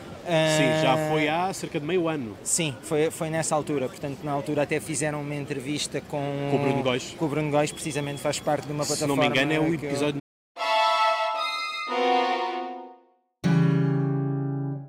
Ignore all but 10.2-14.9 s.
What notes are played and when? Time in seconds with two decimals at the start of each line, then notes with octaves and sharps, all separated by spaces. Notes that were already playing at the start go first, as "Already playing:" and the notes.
10.60 E5 F5 A5 B5 C#6 E6
11.36 D#6 E6 C7
11.88 B3 C4 F4 F#4 A#4 B4
13.44 C#3 E3 G3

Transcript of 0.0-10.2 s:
Sim, já foi há cerca de meio ano. Sim, foi, foi nessa altura. Portanto, na altura até fizeram uma entrevista com, com o Bruno Góis. Com o Bruno Góis, precisamente faz parte de uma plataforma. Se não me engano, é o episódio eu...